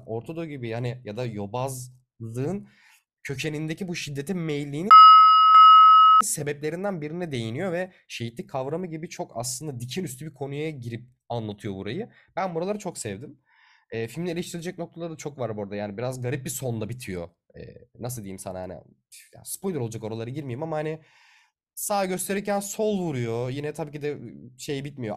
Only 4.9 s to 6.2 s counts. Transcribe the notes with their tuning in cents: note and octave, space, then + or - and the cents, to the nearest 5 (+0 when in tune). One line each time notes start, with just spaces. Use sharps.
E6 -45
E6 -45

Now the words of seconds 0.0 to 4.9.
Orta Doğu gibi yani ya da yobazlığın kökenindeki bu şiddetin meyilliğinin